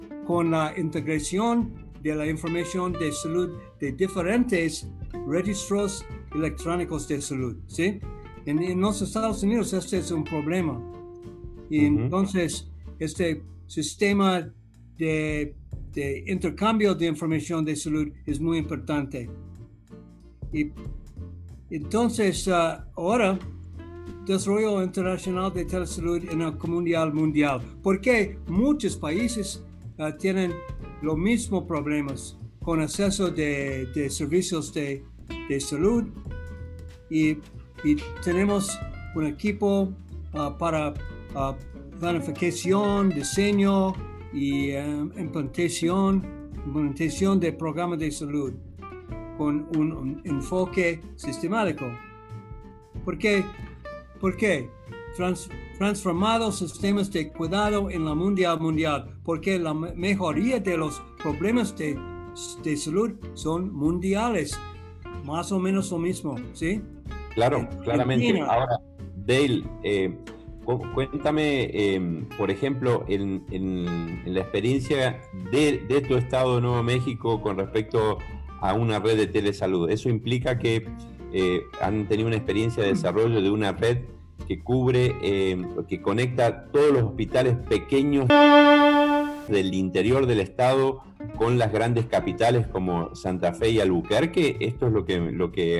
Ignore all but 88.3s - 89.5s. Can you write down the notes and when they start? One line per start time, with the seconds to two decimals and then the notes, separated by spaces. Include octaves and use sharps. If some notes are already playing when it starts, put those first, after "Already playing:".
Already playing: D4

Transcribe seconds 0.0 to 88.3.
con la integración de la información de salud de diferentes registros electrónicos de salud. ¿sí? En, los Estados Unidos este es un problema. Y entonces este sistema de, de, intercambio de información de salud es muy importante. Y entonces uh, ahora desarrollo internacional de telesalud en el comunidad mundial, porque muchos países uh, tienen los mismos problemas con acceso de, de servicios de, de salud y, tenemos un equipo uh, para planificación, diseño y um, implantación, implantación de programas de salud con un, enfoque sistemático. ¿Por qué? ¿Por qué? transformados sistemas de cuidado en la mundial mundial, porque la mejoría de los problemas de, de salud son mundiales, más o menos lo mismo, ¿sí? Claro, claramente. Ahora, Dale, eh, cuéntame, em, por ejemplo, en, la experiencia de, de, tu estado de Nuevo México con respecto a una red de telesalud. Eso implica que eh, han tenido una experiencia de desarrollo de una red que cubre, eh, que conecta todos los hospitales pequeños